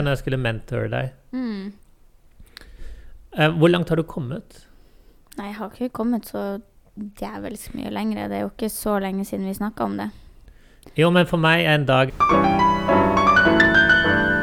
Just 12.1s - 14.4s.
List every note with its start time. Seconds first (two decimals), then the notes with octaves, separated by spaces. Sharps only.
12.20 D6
12.29 G2 E3 G3 C#4 C#6
12.44 G5
12.59 B5
12.88 G2 F#3 C#4 E4
13.17 C#6
13.27 D6
13.36 F#6
13.45 F#2 E3 A3 E4
13.60 A6
13.74 G6
13.89 F#6
14.04 G2 E3 A3 D4